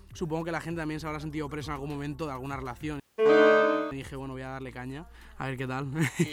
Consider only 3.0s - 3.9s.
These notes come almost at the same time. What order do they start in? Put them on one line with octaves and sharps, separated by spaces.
A3 D3 D4 D#4